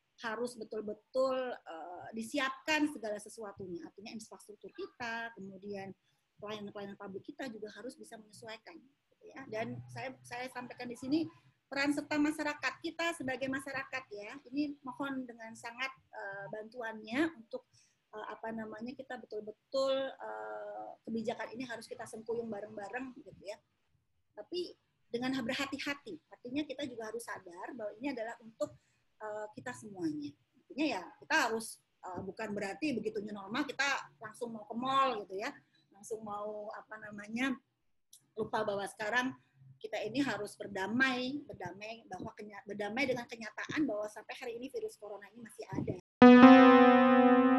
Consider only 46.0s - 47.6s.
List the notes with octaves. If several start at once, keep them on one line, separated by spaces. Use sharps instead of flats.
B3
C4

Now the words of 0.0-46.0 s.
harus betul-betul uh, disiapkan segala sesuatunya, artinya infrastruktur kita, kemudian pelayanan-pelayanan publik kita juga harus bisa menyesuaikan. Gitu ya. Dan saya saya sampaikan di sini peran serta masyarakat kita sebagai masyarakat ya, ini mohon dengan sangat uh, bantuannya untuk uh, apa namanya kita betul-betul uh, kebijakan ini harus kita sempuyung bareng-bareng gitu ya. Tapi dengan berhati-hati, artinya kita juga harus sadar bahwa ini adalah untuk uh, kita semuanya. Artinya ya kita harus uh, bukan berarti begitu normal kita langsung mau ke mall gitu ya, langsung mau apa namanya lupa bahwa sekarang kita ini harus berdamai, berdamai bahwa berdamai dengan kenyataan bahwa sampai hari ini virus corona ini masih ada.